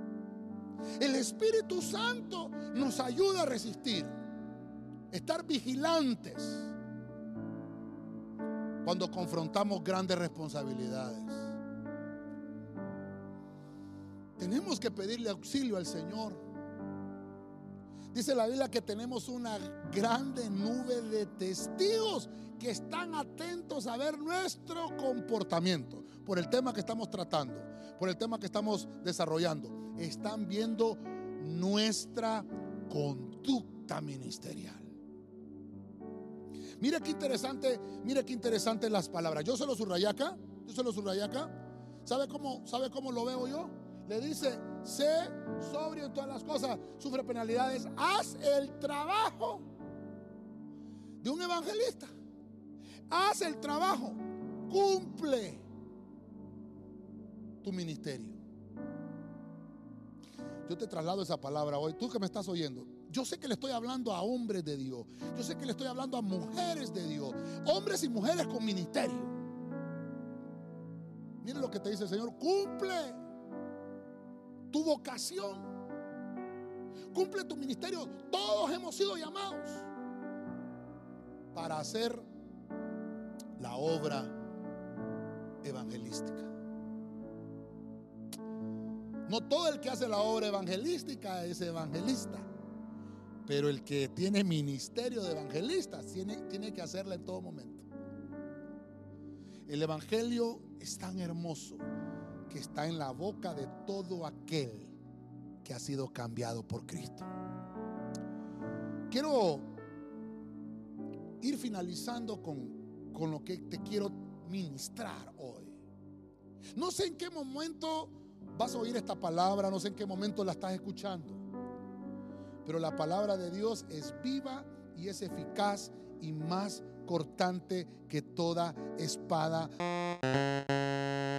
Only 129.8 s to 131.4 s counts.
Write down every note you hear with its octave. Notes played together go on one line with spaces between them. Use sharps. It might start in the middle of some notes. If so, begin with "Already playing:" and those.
Already playing: F3
C3
C#3
C#3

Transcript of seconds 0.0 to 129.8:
El Espíritu Santo nos ayuda a resistir, estar vigilantes cuando confrontamos grandes responsabilidades. Tenemos que pedirle auxilio al Señor. Dice la Biblia que tenemos una grande nube de testigos que están atentos a ver nuestro comportamiento por el tema que estamos tratando, por el tema que estamos desarrollando. Están viendo nuestra conducta ministerial. Mira qué interesante, mira qué interesante las palabras. Yo se lo subrayé acá, yo se lo subrayé acá. ¿Sabe cómo, ¿Sabe cómo lo veo yo? Le dice, sé sobrio en todas las cosas, sufre penalidades, haz el trabajo de un evangelista. Haz el trabajo, cumple tu ministerio. Yo te traslado esa palabra hoy. Tú que me estás oyendo. Yo sé que le estoy hablando a hombres de Dios. Yo sé que le estoy hablando a mujeres de Dios. Hombres y mujeres con ministerio. Mire lo que te dice el Señor. Cumple tu vocación. Cumple tu ministerio. Todos hemos sido llamados para hacer la obra evangelística. No todo el que hace la obra evangelística es evangelista, pero el que tiene ministerio de evangelista tiene, tiene que hacerla en todo momento. El evangelio es tan hermoso que está en la boca de todo aquel que ha sido cambiado por Cristo. Quiero ir finalizando con, con lo que te quiero ministrar hoy. No sé en qué momento vas a oír esta palabra, no sé en qué momento la estás escuchando, pero la palabra de Dios es viva y es eficaz y más cortante que toda espada